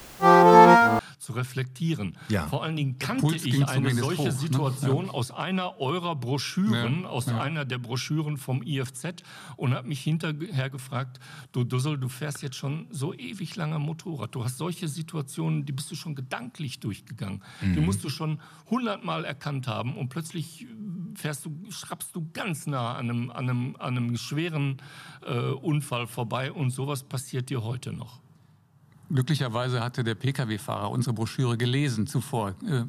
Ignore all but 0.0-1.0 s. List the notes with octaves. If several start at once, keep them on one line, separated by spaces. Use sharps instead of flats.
F3 G4
A4
A#3
A#4
A2